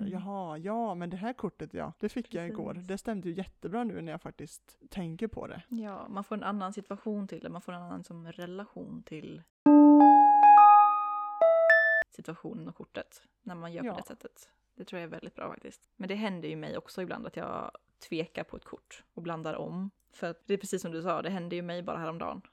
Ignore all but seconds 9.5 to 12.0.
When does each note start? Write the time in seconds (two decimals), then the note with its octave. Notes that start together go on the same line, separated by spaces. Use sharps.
9.66 D4
10.00 G#5
10.43 G#5
10.58 D#6
11.41 E5
11.70 A6